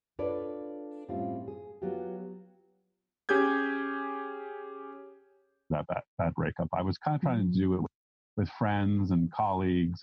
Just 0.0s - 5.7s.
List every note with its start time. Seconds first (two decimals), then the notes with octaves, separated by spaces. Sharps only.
0.19 D4 F4 A4 B4 C#5 D5
1.09 A2 G3 C4 C#4 F4
1.48 G#4
1.82 F#3 B3 F4 G4
3.29 C#4 G4 G#4 G6 G#6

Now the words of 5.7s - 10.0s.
that, that, that breakup. I was kind of trying mm-hmm. to do it with, with friends and colleagues,